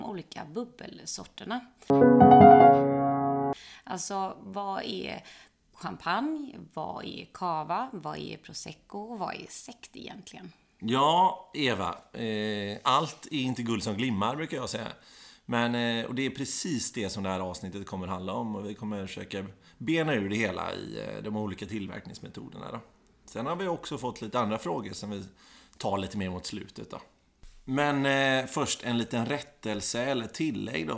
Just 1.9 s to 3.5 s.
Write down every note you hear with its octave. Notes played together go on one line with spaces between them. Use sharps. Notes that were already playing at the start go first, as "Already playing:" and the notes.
Already playing: C#3 C#4
B3
C#3 F#5
F#5
C#3 F5
F#5
C#4 F5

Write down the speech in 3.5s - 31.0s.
Alltså, vad är champagne? Vad är cava? Vad är prosecco? Vad är sekt egentligen? Ja, Eva. Eh, allt är inte guld som glimmar, brukar jag säga. Men, eh, och det är precis det som det här avsnittet kommer handla om. Och vi kommer försöka bena ur det hela i eh, de olika tillverkningsmetoderna. Då. Sen har vi också fått lite andra frågor som vi tar lite mer mot slutet. Då. Men eh, först en liten rättelse eller tillägg då.